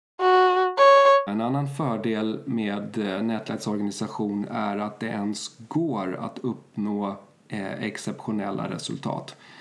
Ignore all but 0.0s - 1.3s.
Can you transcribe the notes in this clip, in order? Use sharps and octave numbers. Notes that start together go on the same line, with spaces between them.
F#4
C#5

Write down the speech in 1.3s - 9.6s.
En annan fördel med eh, Nätläts organisation är att det ens går att uppnå eh, exceptionella resultat.